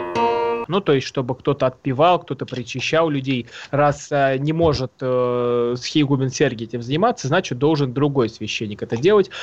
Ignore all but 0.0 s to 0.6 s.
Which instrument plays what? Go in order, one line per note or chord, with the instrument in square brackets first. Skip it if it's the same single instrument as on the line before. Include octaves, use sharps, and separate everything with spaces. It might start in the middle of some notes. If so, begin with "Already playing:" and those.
Already playing: [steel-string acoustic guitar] F2
A#3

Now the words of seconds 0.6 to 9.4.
ну, то есть, чтобы кто-то отпевал, кто-то причащал людей. Раз э, не может э, схиегумен Сергий этим заниматься, значит, должен другой священник это делать.